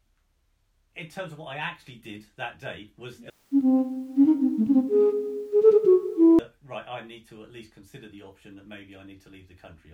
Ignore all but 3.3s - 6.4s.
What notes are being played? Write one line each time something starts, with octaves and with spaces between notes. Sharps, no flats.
C#4
C4
C#4
D#4
C4
A3
C#4
C4
G#4
G#4
A4
G#4
F#4
E4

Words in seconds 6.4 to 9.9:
that right. I need to at least consider the option that maybe I need to leave the country.